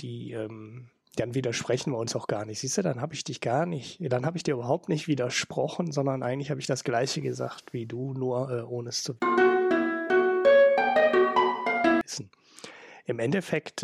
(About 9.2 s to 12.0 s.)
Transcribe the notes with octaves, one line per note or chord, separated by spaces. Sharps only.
F4
F#4
E4
F#4
C#5
G5
D#5
F#4
B5
F5
E4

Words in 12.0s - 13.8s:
wissen. Im Endeffekt